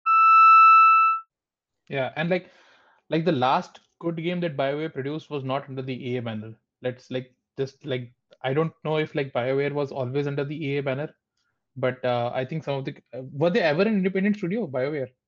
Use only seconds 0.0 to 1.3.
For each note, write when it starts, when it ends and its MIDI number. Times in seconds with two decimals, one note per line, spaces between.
0.07 1.15 88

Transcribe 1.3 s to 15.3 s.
yeah and like like the last good game that BioWare produced was not under the EA banner. Let's like just like I don't know if like BioWare was always under the EA banner, but uh, I think some of the uh, were they ever an independent studio BioWare